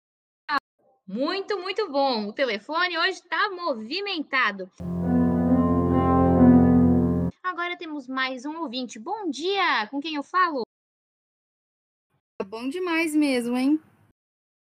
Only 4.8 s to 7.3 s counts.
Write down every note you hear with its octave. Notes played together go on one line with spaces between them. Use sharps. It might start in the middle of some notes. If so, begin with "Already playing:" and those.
Already playing: F2 C3
B3
C4
C4
B3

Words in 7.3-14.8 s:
Agora temos mais um ouvinte. Bom dia! Com quem eu falo? Bom demais mesmo, hein?